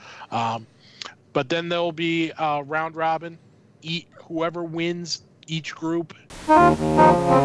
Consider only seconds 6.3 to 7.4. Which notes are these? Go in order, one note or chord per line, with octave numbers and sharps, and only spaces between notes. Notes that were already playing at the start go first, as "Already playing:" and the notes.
D#4
D#2 F4
D#2
F3 D#4
C#3
C4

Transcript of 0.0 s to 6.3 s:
Um, but then there will be uh, round robin. Whoever wins each group